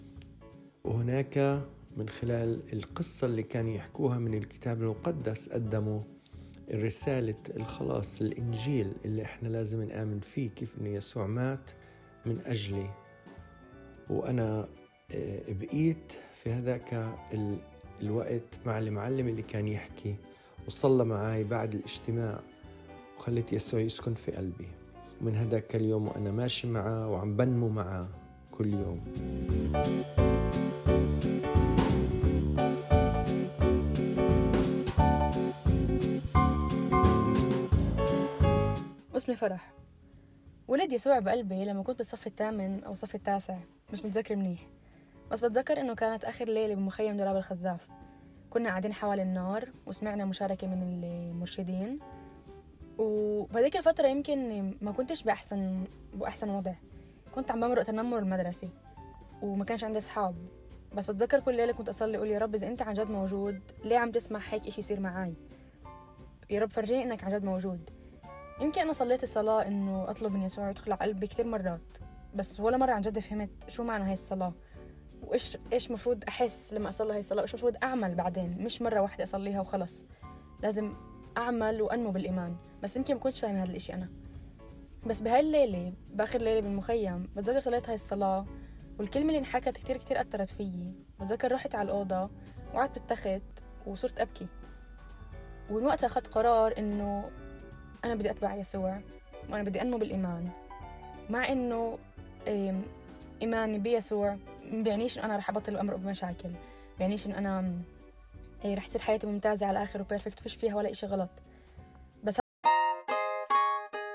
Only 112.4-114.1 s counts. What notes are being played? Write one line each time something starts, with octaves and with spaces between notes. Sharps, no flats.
F4 C5 D#5 A#5
G#4 C5 D#5
G#4 D#5 C#6
G#4 D#5